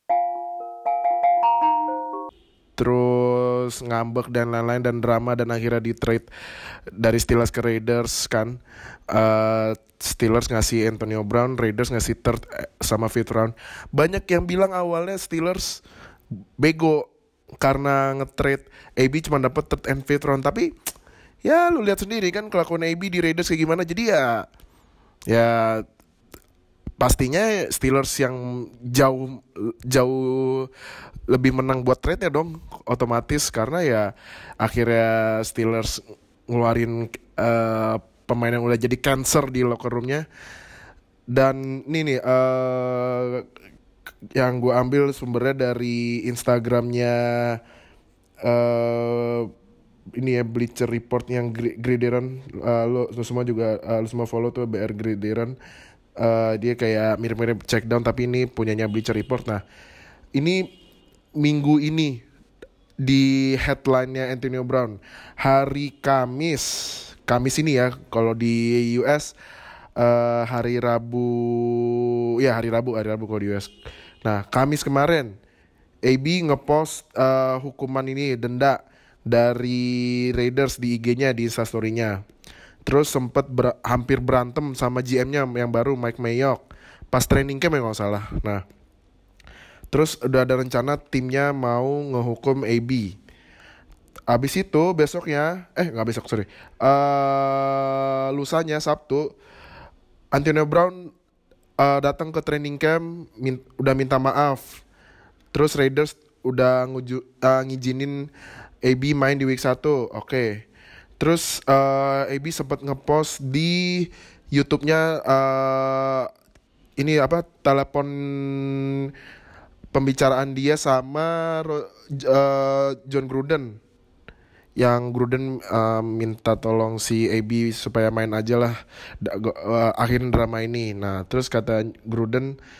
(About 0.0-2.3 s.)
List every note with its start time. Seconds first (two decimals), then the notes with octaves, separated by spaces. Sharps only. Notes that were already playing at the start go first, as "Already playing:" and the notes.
0.09 F4 F5 G#5
0.35 F4
0.60 A#4
0.85 A#4 F5 G#5
1.04 F5 G#5
1.11 F4
1.23 F5 G#5
1.37 F4
1.43 G5 A#5
1.61 D#4 G5 A#5
1.88 C5
2.13 G4